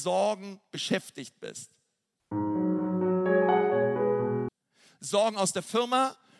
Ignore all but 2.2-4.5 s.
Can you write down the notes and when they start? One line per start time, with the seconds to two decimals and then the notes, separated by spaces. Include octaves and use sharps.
2.31 G#2
2.55 F#3
2.78 F#3
3.01 F#3
3.26 G#3 C#5
3.42 G#5
3.49 G#3 C#5 F#5
3.72 B2 C#5
3.96 G#3 B4
4.19 B2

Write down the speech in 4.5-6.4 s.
Sorgen aus der Firma,